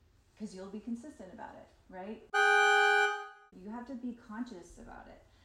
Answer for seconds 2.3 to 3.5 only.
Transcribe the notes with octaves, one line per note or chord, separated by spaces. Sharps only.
G#4 G5 F#6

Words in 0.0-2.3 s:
because you'll be consistent about it, right?